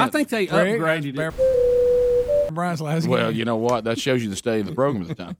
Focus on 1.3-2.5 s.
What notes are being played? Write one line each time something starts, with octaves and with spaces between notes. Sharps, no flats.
C5
B4
D5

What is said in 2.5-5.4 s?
Bryant's last Well, game. you know what? That shows you the state of the program at the time.